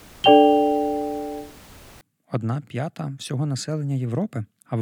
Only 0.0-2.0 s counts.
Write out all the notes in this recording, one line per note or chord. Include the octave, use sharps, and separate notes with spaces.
D4 A4 D5 G5 F7 G7